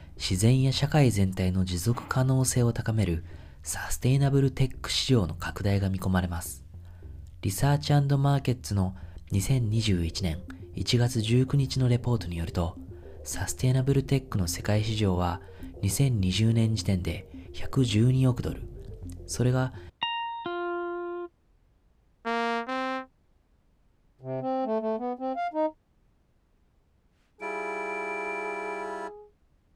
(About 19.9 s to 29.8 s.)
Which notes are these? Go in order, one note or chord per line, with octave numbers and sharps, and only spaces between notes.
A#5
F4
A#3
C4
C3
C4
A3
A3
B3
C4
F5
D#4
G3 E4 F4 G#4 D7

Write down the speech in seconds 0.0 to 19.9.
自然や社会全体の持続可能性を高めるサステイナブルテック市場の拡大が見込まれます。リサーチマーケッツの 2021年 1月19日のレポートによると、サステイナブルテックの世界市場は 2020年時点で112億ドル、それが